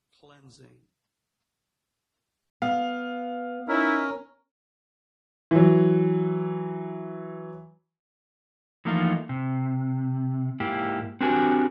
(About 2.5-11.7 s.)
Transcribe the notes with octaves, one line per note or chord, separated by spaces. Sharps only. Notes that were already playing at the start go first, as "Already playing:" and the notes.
B3 F5
C#4 D#4 E4 A#4
E3 F#3
E3 F3 A3 A#3 D#4 F4
C3
G#2 A#3 E4 G4
C4 D4 F#4 G4 A#4 G#5